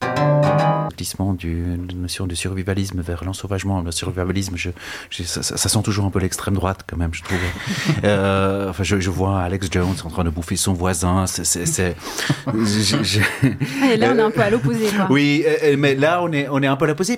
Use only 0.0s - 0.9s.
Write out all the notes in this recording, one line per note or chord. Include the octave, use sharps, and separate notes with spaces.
B2 F3 C4 G4
D3 E5 C6
D#3 G3 G#3 F#4 D#5
D#3 E3 G#4 D#5 B5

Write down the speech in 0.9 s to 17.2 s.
glissement du de notion de survivalisme vers l'ensauvagement. Le survivalisme, je, je- ça, ça- ça sent toujours un peu l'extrême droite quand même, je trouve. Euh, enfin, je, je vois Alex Jones en train de bouffer son voisin. C'est, c'est, c'est- je- je- Et là, on est un peu à l'opposé. quoi. oui, euh, euh, mais là, on est, on est un peu à l'opposé.